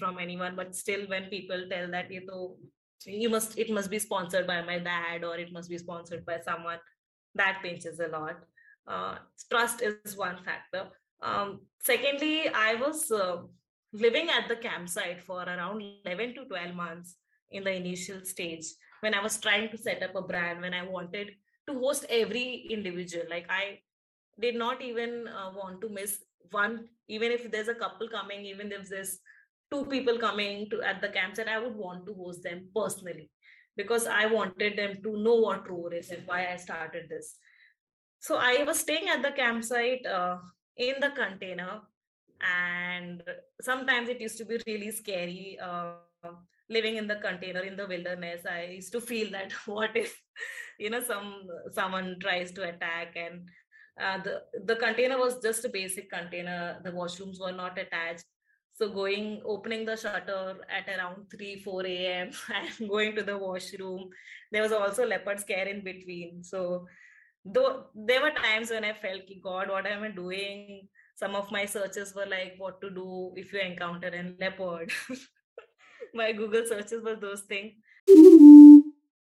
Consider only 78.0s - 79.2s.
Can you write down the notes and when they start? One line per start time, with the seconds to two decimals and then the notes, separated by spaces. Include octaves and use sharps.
78.08 G4
78.16 D#4
78.23 F#4
78.31 E4
78.38 D4